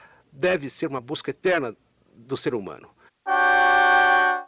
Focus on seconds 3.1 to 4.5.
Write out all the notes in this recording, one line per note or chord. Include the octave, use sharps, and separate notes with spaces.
D4 F#4 G4 C#5 G5